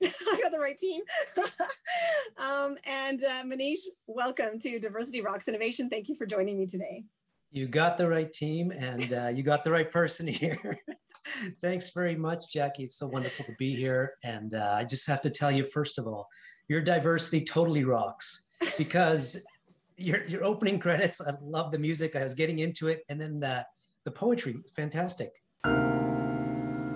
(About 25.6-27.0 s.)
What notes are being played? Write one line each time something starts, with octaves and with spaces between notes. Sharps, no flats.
D2 C3 D#3 A#3 F6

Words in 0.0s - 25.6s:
I got the right team. um, and uh, Manish, welcome to Diversity Rocks Innovation. Thank you for joining me today. You got the right team, and uh, you got the right person here. Thanks very much, Jackie. It's so wonderful to be here. And uh, I just have to tell you, first of all, your diversity totally rocks because your your opening credits. I love the music. I was getting into it, and then the the poetry, fantastic,